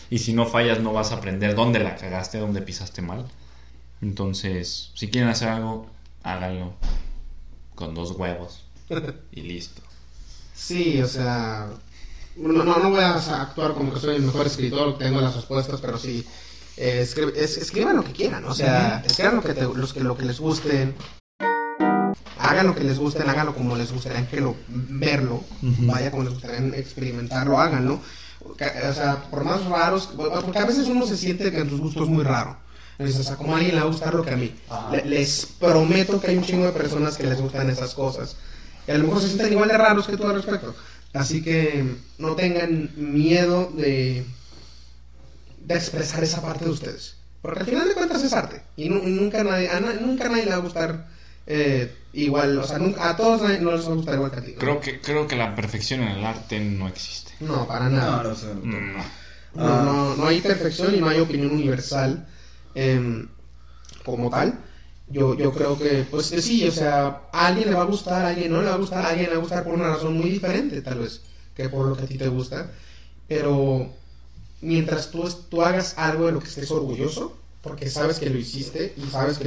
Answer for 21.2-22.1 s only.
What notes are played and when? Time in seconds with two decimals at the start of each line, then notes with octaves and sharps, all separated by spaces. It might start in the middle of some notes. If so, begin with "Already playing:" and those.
21.40 D4 A#4
21.80 E3 G3 B3 D#4 G4 A#4